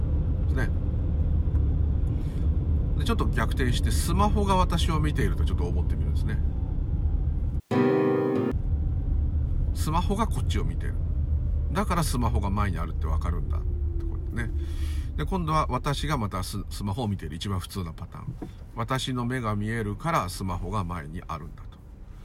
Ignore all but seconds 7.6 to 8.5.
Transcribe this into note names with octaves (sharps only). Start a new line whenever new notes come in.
C3 D#3 G3 B3
A#2